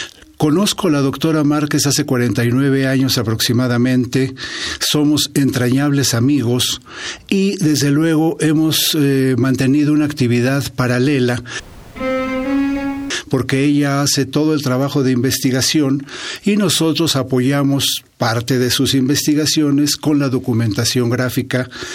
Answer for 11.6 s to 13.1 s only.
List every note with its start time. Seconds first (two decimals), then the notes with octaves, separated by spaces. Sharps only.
11.97 C4
12.44 C#4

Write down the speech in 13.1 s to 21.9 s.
porque ella hace todo el trabajo de investigación y nosotros apoyamos parte de sus investigaciones con la documentación gráfica